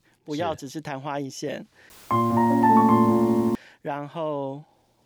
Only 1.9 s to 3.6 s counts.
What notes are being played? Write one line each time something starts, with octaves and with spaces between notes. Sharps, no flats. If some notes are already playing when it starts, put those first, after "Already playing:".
A#2 C6
A#2
A#5
C#4
A5
A3
C#6
A#2 C6
A#2
C#4